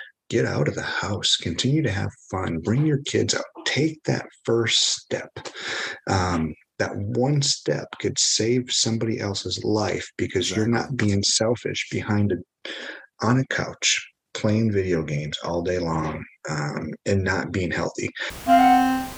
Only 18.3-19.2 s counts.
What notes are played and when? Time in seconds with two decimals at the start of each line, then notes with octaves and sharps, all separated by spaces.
18.48 C4 F5
18.60 F#5